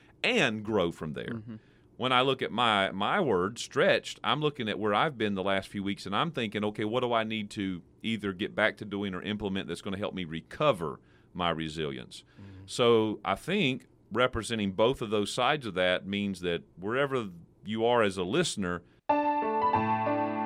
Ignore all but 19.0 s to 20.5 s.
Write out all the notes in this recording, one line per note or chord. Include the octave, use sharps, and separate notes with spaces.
D4 A5
A3
B5
A2 A5
D4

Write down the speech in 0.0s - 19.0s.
and grow from there? Mm-hmm. When I look at my my word stretched, I'm looking at where I've been the last few weeks, and I'm thinking, okay, what do I need to either get back to doing or implement that's going to help me recover my resilience? Mm-hmm. So I think representing both of those sides of that means that wherever you are as a listener,